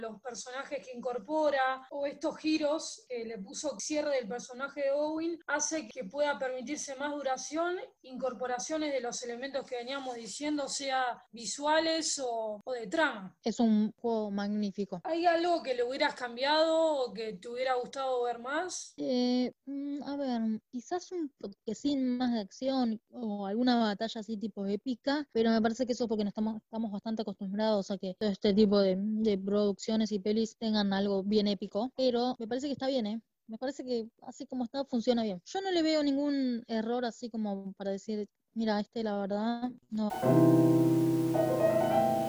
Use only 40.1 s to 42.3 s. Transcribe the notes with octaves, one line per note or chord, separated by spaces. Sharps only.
F#5
C3 E3 B3 D#4 C5 E5
D#5 F#5
C5
D#5
E5
F#5
E5 G5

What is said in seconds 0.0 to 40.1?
los personajes que incorpora o estos giros que le puso cierre del personaje de Owen, hace que pueda permitirse más duración, incorporaciones de los elementos que veníamos diciendo, sea visuales o, de trama. Es un juego magnífico. ¿Hay algo que le hubieras cambiado o que te hubiera gustado ver más? Eh, mm, a ver, quizás un sin más de acción o alguna batalla así tipo épica, pero me parece que eso es porque no estamos, estamos bastante acostumbrados a que todo este tipo de, de producciones y pelis tengan algo bien épico, pero me parece que está bien, ¿eh? Me parece que así como está funciona bien. Yo no le veo ningún error así como para decir, mira, este la verdad no